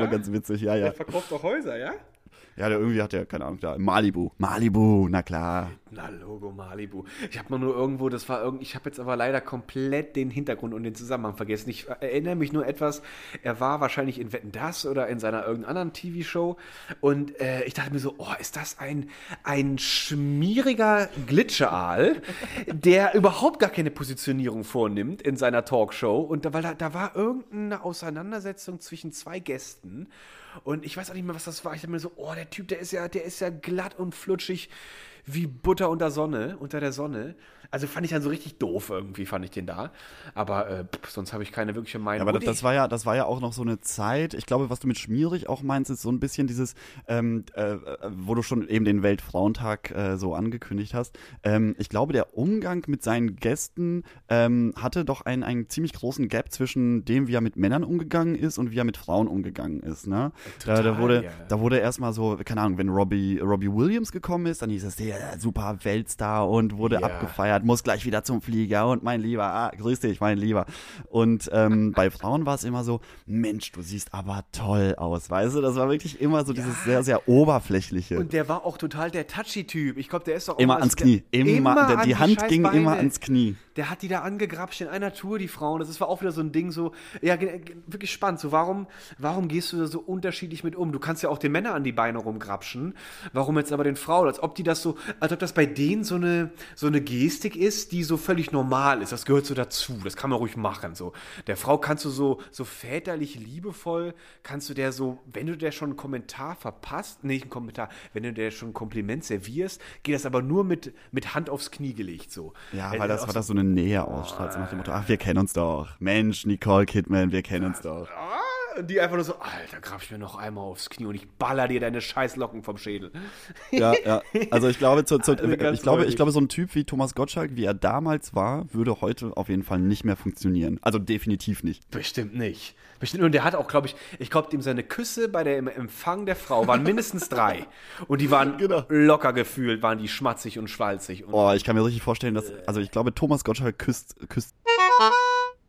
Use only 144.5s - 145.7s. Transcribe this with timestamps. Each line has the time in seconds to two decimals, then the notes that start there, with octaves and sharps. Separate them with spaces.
144.67 A#4
144.78 F#4
144.89 B4
144.99 A3
145.10 B4